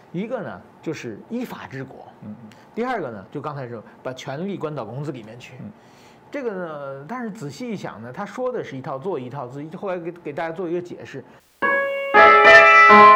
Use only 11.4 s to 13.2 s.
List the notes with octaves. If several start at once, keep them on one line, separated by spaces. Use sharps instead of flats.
C#5
G#4 D5 E5
D5 E5
G#3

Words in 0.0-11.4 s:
一个呢就是依法治国，嗯第二个呢就刚才说把权力关到笼子里面去。这个呢，但是仔细一想呢，他说的是一套做一套，自己后来给给大家做一个解释，